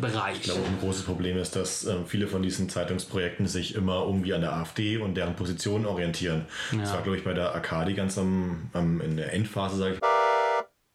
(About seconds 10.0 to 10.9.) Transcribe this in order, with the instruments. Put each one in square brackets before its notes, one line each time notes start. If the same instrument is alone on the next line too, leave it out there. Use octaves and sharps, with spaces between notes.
[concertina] G4 A#4 B4 D5 E5 F5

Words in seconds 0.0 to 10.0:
Bereich. Ich glaube, ein großes Problem ist, dass äh, viele von diesen Zeitungsprojekten sich immer irgendwie an der AfD und deren Positionen orientieren. Ja. Das war, glaube ich, bei der Akadi ganz am, am in der Endphase, sage ich